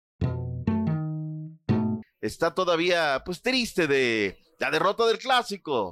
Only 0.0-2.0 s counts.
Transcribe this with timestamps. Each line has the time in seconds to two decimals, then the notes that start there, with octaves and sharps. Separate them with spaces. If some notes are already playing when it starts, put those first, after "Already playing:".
0.21 F2 B2
0.67 F#2 A3
0.87 D#3
1.69 G#2 B2 A3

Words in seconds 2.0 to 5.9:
Está todavía, pues, triste de la derrota del clásico.